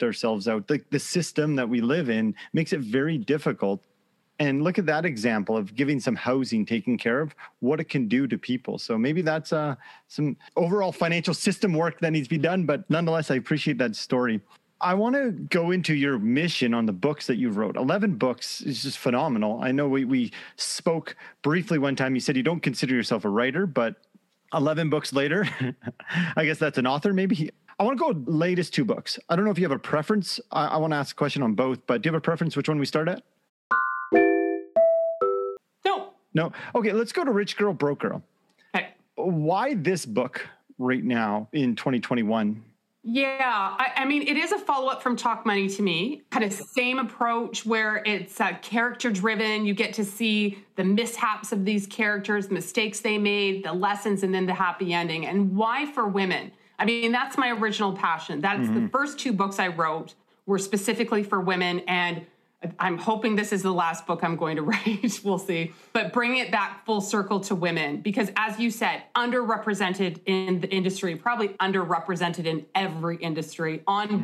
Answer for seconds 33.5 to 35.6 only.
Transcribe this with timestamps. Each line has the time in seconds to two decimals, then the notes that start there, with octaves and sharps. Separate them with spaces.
33.71 C6 D6 F6 F#6
34.12 E4 G4 B4 F5 A6 D7
34.76 E5
35.21 G4 B4 E6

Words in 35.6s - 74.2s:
No, no. Okay, let's go to Rich Girl, Broke Girl. Okay. Why this book right now in 2021? Yeah, I, I, mean, it is a follow up from Talk Money to me. Kind of same approach where it's uh, character driven. You get to see the mishaps of these characters, mistakes they made, the lessons, and then the happy ending. And why for women? I mean, that's my original passion. That's mm-hmm. the first two books I wrote were specifically for women. And I'm hoping this is the last book I'm going to write. we'll see. But bring it back full circle to women because, as you said, underrepresented in the industry, probably underrepresented in every industry on mm-hmm.